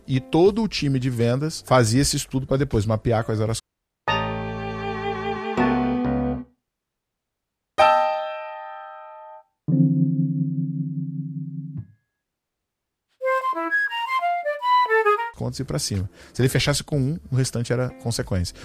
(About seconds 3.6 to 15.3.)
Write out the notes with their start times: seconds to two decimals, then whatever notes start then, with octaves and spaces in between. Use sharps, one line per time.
4.08 A1 A3 G4 C#5 D#5 A5 A#5 D#6
5.57 C#2 B3 F#4 A#4 E5 A5
6.05 C#2
7.78 D#5 G5 A5 E6
9.68 D3 E3 F3 C4
13.22 C5
13.43 C6
13.55 E4
13.69 G#6
13.88 A#5
14.06 C6
14.21 F5
14.43 D5
14.60 B5
14.88 A4
15.05 G#4
15.17 A#4